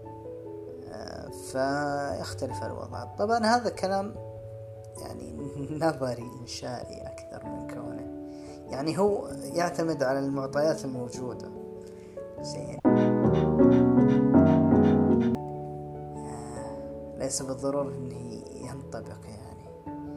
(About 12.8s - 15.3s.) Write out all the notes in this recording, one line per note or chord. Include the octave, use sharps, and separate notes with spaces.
B2 G#3 B3 D#4
D#2 D#3 F#3 A#3
B2 F#3 C#4
C#3 G#3 B3
F#2 D#3 A#3
F#2 D#3 G#3 B3
B2 F#3 A#3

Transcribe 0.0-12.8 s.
آه، فيختلف الوضع. طبعا هذا كلام يعني نظري إنشائي أكثر من كونه يعني هو يعتمد على المعطيات الموجودة. زين.